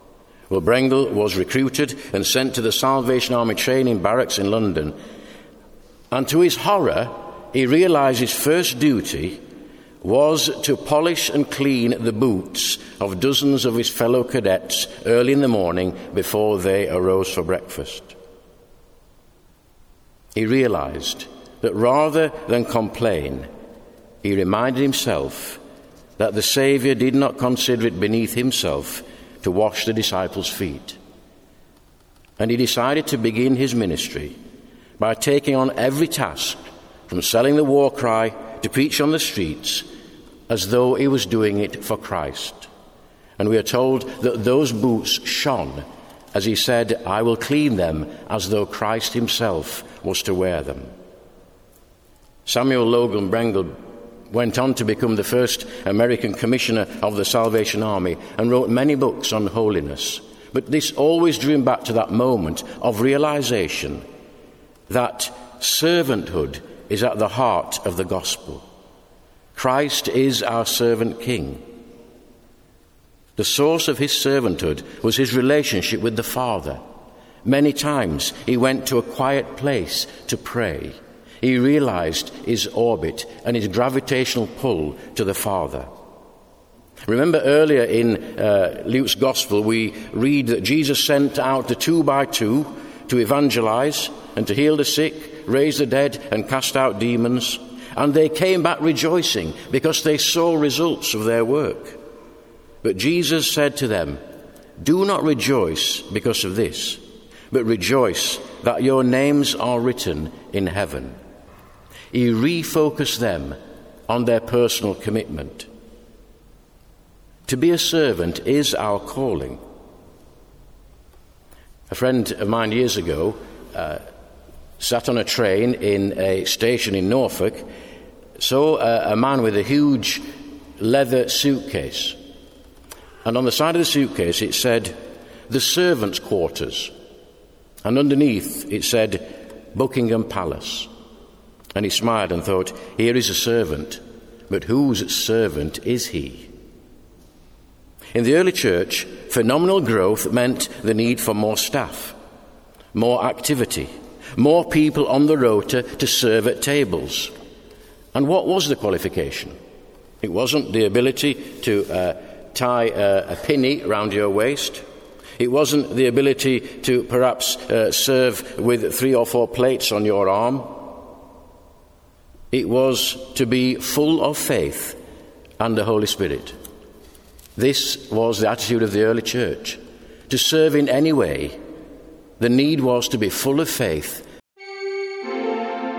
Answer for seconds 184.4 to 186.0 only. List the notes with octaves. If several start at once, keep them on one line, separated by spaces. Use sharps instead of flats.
G4 C#7
A#3 C4 F4 A4